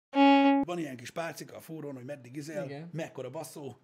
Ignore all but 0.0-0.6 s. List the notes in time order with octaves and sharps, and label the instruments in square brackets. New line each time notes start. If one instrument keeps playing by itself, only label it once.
[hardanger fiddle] C#4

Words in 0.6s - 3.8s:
van ilyen kis pálcika a fúrón, hogy meddig izél, Igen. mekkora basszó,